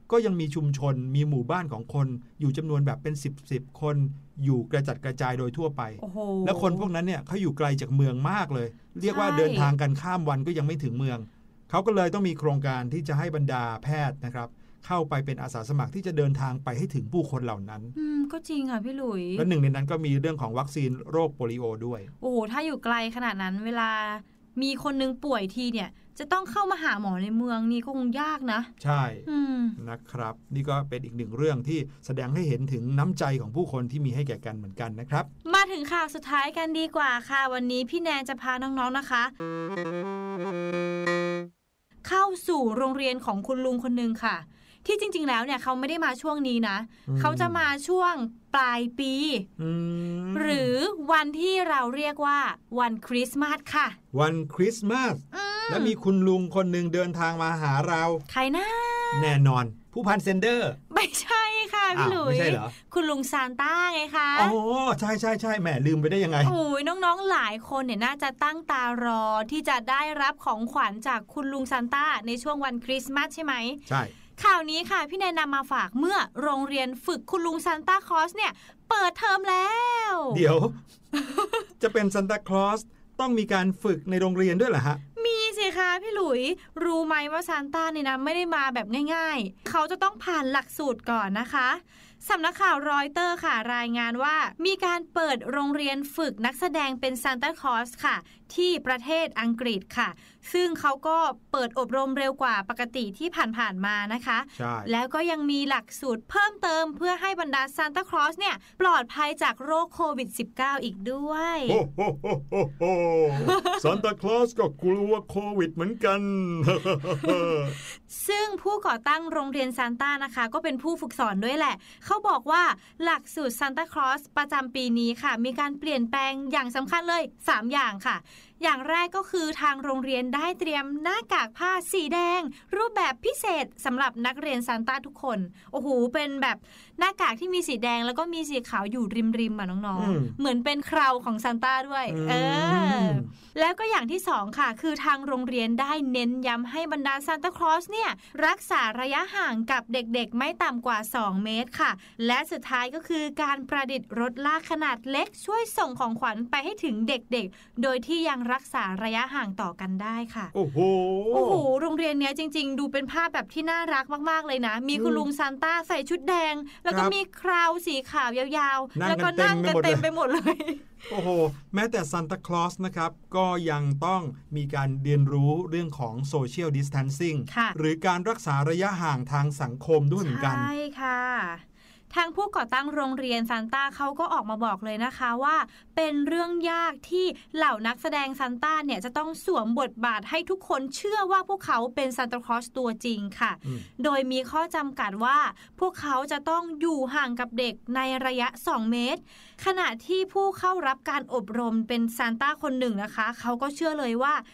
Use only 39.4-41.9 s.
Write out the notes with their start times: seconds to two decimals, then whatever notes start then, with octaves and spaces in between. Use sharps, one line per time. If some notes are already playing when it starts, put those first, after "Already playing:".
Already playing: E3
39.69 G3
39.76 F3
39.84 E3
39.92 F3
40.03 G3
40.38 F3
40.45 G3
40.52 F3
40.72 F3
41.06 F3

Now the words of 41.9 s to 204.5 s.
เข้าสู่โรงเรียนของคุณลุงคนหนึ่งค่ะที่จริง ๆ แล้วเนี่ยเขาไม่ได้มาช่วงนี้นะอืมเขาจะมาช่วงปลายปีอืมหรือวันที่เราเรียกว่าวันคริสต์มาสค่ะวันคริสต์มาสและมีคุณลุงคนหนึ่งเดินทางมาหาเรา ใครนะแน่นอน ผู้พันเซนเดอร์ ไม่ใช่ค่ะพี่อ้าวหลุยไม่ใช่เหรอคุณลุงซานต้าไงคะอ๋อใช่ใช่ใช่แหมลืมไปได้ยังไงโอ้ยน้องๆหลายคนเนี่ยน่าจะตั้งตารอที่จะได้รับของขวัญจากคุณลุงซานต้าในช่วงวันคริสต์มาสใช่ไหมใช่ข่าวนี้ค่ะ พี่แนนนำมาฝากเมื่อโรงเรียนฝึกคุณลุงซานต้าคลอสเนี่ยเปิดเทอมแล้ว เดี๋ยวจะเป็นซันตาคลอสต้องมีการฝึกในโรงเรียนด้วยเหรอฮะ มีสิคะพี่หลุยรู้ไหมว่าซานต้าเนี่ยนะไม่ได้มาแบบง่าย ๆ เขาจะต้องผ่านหลักสูตรก่อนนะคะสำนักข่าวรอยเตอร์ค่ะ รายงานว่า มีการเปิดโรงเรียนฝึกนักแสดงเป็นซานตาคลอสค่ะที่ประเทศอังกฤษค่ะซึ่งเขาก็ เปิดอบรมเร็วกว่าปกติที่ผ่านๆมานะคะ ใช่ แล้วก็ยังมีหลักสูตรเพิ่มเติมเพื่อให้บรรดาซานตาคลอสเนี่ย ปลอดภัยจากโรคโควิด -19 อีกด้วย โอ้โหโหโหโห ซันตาคลอสก็กลัวโควิดเหมือนกันซึ่งผู้ก่อตั้งโรงเรียนซานต้านะคะ ก็เป็นผู้ฝึกสอนด้วยแหละเขาบอกว่า หลักสูตรซานตาคลอสประจำปีนี้ค่ะ มีการเปลี่ยนแปลงอย่างสำคัญเลย 3 อย่างค่ะ อย่างแรกก็คือทางโรงเรียนได้เตรียมหน้ากากผ้าสีแดงรูปแบบพิเศษสำหรับนักเรียนซานต้าทุกคนโอ้โห เป็นแบบหน้ากากที่มีสีแดงแล้วก็มีสีขาวอยู่ริมริมๆอะน้องอืมๆเหมือนเป็นคราวของซานต้าด้วยอืมเออแล้วก็อย่างที่สองค่ะ คือทางโรงเรียนได้เน้นย้ำให้บรรดาซานตาคลอสเนี่ย รักษาระยะห่างกับเด็กๆ ไม่ต่ำกว่า 2 เมตรค่ะ และสุดท้ายก็คือการประดิษฐ์รถลากขนาดเล็กช่วยส่งของขวัญไปให้ถึงเด็กๆ โดยที่ยังรักษาระยะห่างต่อกันได้ค่ะ โอ้โหโอ้โหโรงเรียนเนี้ยจริง ๆ ดูเป็นภาพแบบที่น่ารักมากๆเลยนะ มีคุณลุงซานต้าใส่ชุดแดง แล้วก็ครับมีคราวสีขาวยาวๆนั่งแล้วก็กันเต็นั่มงไปกันหมดเลยเต็มไปหมดเลยโอ้โหแม้แต่ซันตาคลอสนะครับ ก็ยังต้อง มีการเรียนรู้เรื่องของโซเชียลดิส a ทนซิ่งค่ะหรือการรักษาระยะห่างทางสังคมด้วยเหมือนกัน ใช่ค่ะ ทางผู้ก่อตั้งโรงเรียนซานต้าเขาก็ออกมาบอกเลยนะคะว่าเป็นเรื่องยากที่เหล่านักแสดงซานต้าเนี่ยจะต้องสวมบทบาทให้ทุกคนเชื่อว่าพวกเขาเป็นซานตาคลอสตัวจริงค่ะอืมโดยมีข้อจำกัดว่า พวกเขาจะต้องอยู่ห่างกับเด็กในระยะ 2 เมตร ขณะที่ผู้เข้ารับการอบรมเป็นซานต้าคนหนึ่งนะคะ เขาก็เชื่อเลยว่า